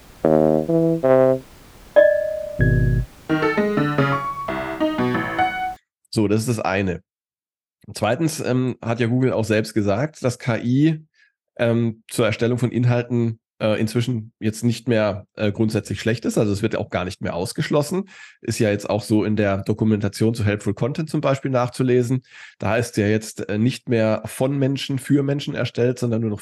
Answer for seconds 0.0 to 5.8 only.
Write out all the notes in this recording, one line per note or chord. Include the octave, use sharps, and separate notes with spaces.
D#2
E3
C3
D5 D#5
G#1 B2 G#6
D#3
A4
G#3
D3
C#3
C#6
C2
D#4
B2
A1
F#5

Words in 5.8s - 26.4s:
So, das ist das eine. Zweitens ähm, hat ja Google auch selbst gesagt, dass KI ähm, zur Erstellung von Inhalten äh, inzwischen jetzt nicht mehr äh, grundsätzlich schlecht ist. Also es wird auch gar nicht mehr ausgeschlossen. Ist ja jetzt auch so in der Dokumentation zu Helpful Content zum Beispiel nachzulesen. Da heißt ja jetzt äh, nicht mehr von Menschen für Menschen erstellt, sondern nur noch